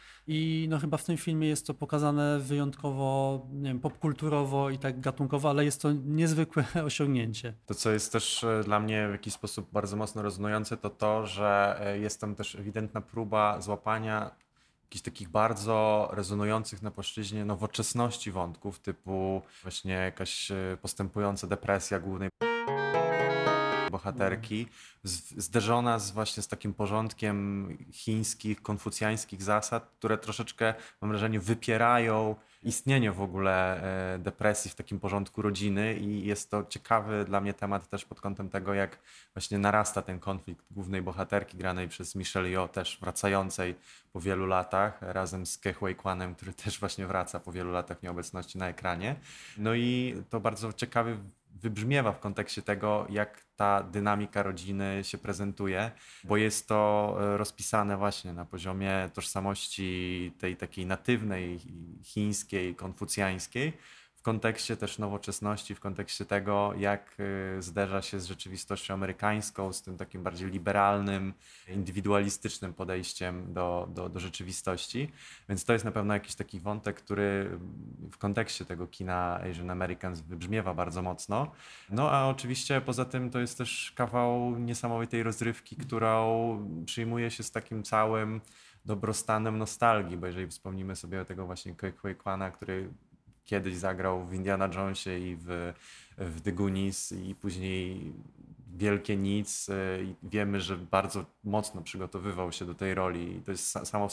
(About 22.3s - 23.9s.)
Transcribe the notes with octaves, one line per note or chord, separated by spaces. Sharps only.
A#3 A#4
C#3
G4
E3 E4
D#4
C#3
C#4
D#4
G4